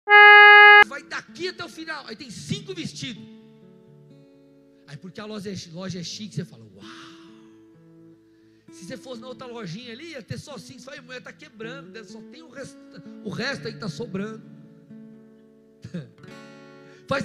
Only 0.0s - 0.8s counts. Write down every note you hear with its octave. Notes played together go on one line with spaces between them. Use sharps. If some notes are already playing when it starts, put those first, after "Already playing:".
G#4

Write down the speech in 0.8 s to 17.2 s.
vai daqui até o final. Aí tem cinco vestidos. Aí porque a loja é, loja é chique, você fala, uau. Se você fosse na outra lojinha ali, ia ter só cinco, você fala, mulher está quebrando, né? só tem o resto, o resto aí está sobrando. Faz